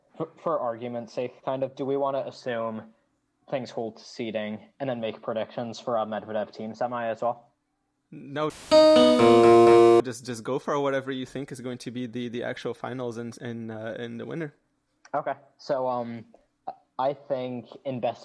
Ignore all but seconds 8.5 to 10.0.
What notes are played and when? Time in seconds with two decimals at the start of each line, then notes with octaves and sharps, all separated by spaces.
8.72 D#4
8.96 B3
9.19 A#2
9.44 A#2
9.67 A#2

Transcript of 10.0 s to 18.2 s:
just just go for whatever you think is going to be the, the actual finals and and uh, and the winner. Okay, so um, I think in best